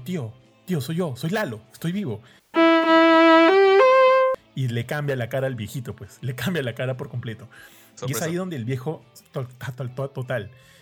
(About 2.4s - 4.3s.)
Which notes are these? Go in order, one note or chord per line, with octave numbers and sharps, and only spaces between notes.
E4
E4
G4
C5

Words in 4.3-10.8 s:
Y le cambia la cara al viejito, pues, le cambia la cara por completo. Y es ahí donde el viejo, total, total,